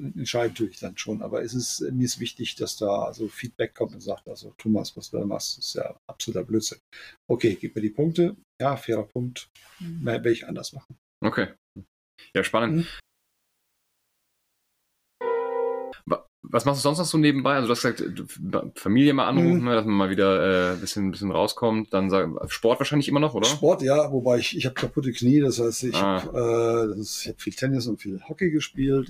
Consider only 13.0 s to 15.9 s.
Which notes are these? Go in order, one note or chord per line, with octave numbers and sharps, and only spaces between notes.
C3 A#4 B4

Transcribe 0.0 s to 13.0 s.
Entscheiden tue ich dann schon. Aber es ist, mir ist wichtig, dass da also Feedback kommt und sagt, also Thomas, was du da machst, ist ja absoluter Blödsinn. Okay, gib mir die Punkte. Ja, fairer Punkt. Mhm. Mehr werde ich anders machen. Okay. Ja, spannend.